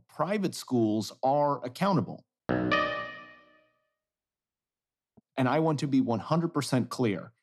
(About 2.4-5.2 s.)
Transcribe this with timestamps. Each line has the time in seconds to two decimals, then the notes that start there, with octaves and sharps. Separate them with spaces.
2.49 B1
2.72 D5 D#5